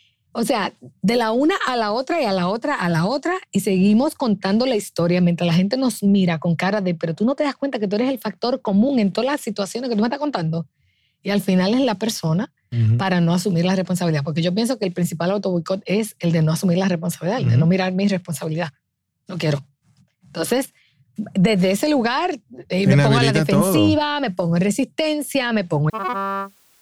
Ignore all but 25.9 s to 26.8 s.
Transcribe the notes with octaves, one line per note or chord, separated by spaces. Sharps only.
A3
G3
F#4
B3
G3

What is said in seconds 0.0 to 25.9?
O sea, de la una a la otra y a la otra a la otra y seguimos contando la historia mientras la gente nos mira con cara de, pero tú no te das cuenta que tú eres el factor común en todas las situaciones que tú me estás contando. Y al final es la persona para no asumir la responsabilidad. Porque yo pienso que el principal autoboicot es el de no asumir la responsabilidad, el de no mirar mi responsabilidad. No quiero. Entonces, desde ese lugar eh, me pongo a la defensiva, me pongo en resistencia, me pongo